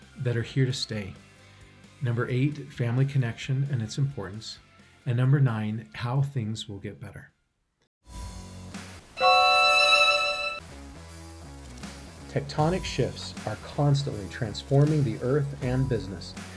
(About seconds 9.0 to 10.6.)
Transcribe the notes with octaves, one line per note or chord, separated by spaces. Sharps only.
C5 D5 F#5 C#6 E6